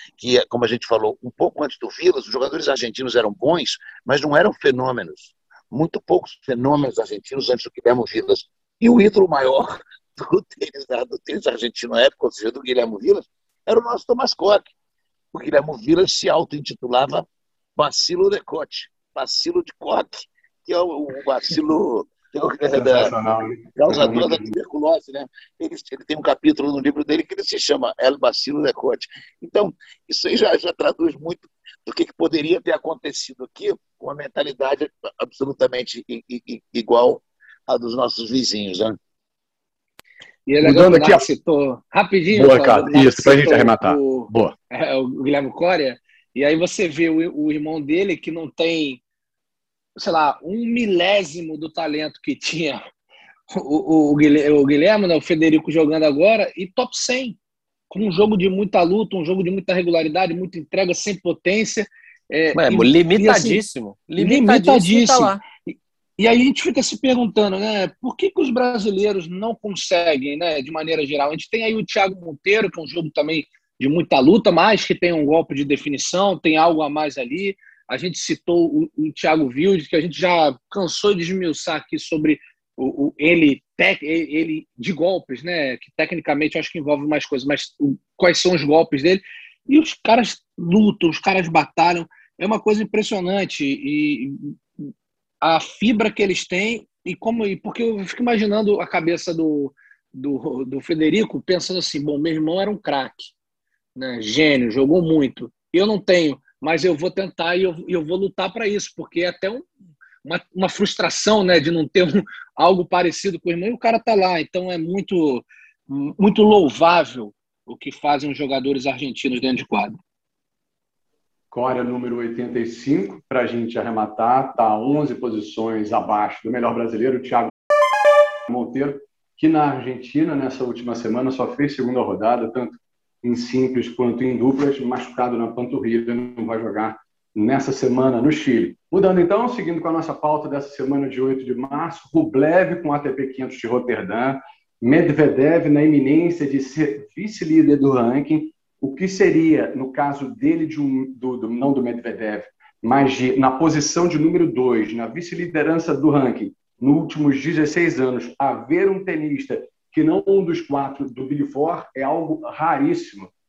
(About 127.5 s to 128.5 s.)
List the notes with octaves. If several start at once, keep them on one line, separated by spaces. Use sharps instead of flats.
D5
C6
G#5
D5